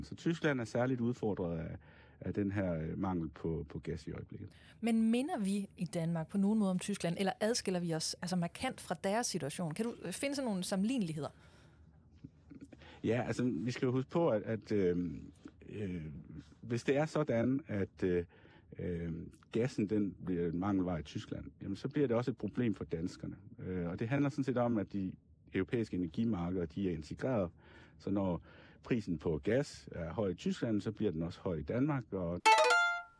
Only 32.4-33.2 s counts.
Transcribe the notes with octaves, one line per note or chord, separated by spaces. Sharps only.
A4
E5
D#5
B4
F5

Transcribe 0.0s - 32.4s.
Så Tyskland er særligt udfordret af, af den her øh, mangel på, på gas i øjeblikket. Men minder vi i Danmark på nogen måde om Tyskland, eller adskiller vi os altså markant fra deres situation? Kan du øh, finde sådan nogle sammenligneligheder? Ja, altså vi skal jo huske på, at, at øh, øh, hvis det er sådan, at øh, øh, gassen den bliver en mangelvare i Tyskland, jamen så bliver det også et problem for danskerne. Øh, og det handler sådan set om, at de europæiske energimarkeder de er integreret, så når prisen på gas er høj i Tyskland, så bliver den også høj i Danmark, og